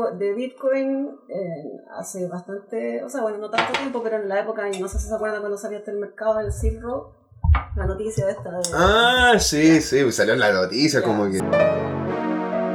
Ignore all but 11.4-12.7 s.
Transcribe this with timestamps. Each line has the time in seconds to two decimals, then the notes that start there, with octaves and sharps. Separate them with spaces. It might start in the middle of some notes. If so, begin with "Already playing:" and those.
Already playing: F#2 C#3 E3 A3
11.53 D5
11.60 D#5
12.06 F#3 A#3 D#4
12.53 E5